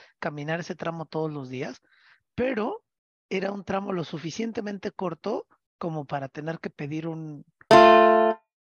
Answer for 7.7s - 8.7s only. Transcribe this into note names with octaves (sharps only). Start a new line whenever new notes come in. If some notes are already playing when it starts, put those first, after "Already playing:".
A3 F4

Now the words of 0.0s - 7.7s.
caminar ese tramo todos los días, pero era un tramo lo suficientemente corto como para tener que pedir un,